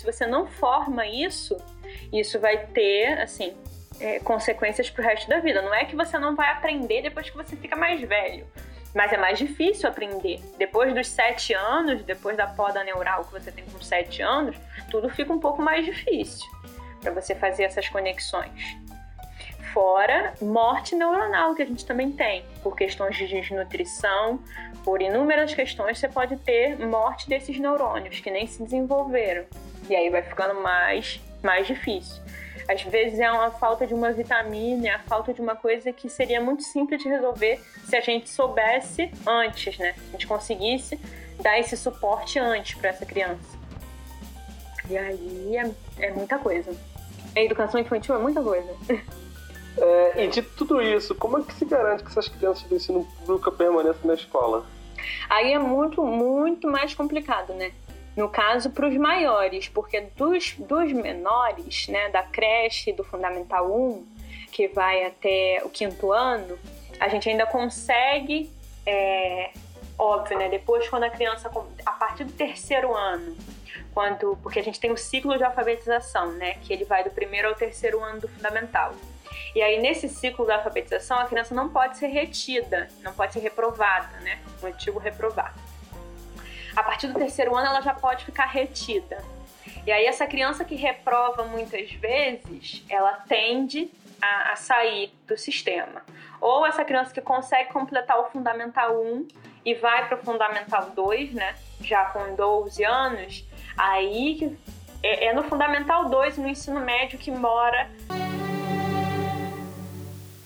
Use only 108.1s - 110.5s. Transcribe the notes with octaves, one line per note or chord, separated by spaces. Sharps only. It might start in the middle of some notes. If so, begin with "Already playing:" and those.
Already playing: G2 D3 F#3 F#4
G4